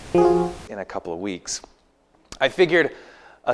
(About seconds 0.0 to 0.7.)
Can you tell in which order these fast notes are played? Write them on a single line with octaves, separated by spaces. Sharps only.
F3 G#4 F#4 F4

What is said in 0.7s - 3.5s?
in a couple of weeks. I figured a